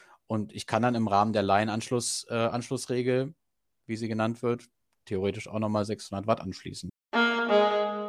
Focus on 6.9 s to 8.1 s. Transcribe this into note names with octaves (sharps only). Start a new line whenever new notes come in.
A#3
G#3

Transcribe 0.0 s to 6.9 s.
Und ich kann dann im Rahmen der Laienanschlussregel, äh, wie sie genannt wird, theoretisch auch nochmal 600 Watt anschließen.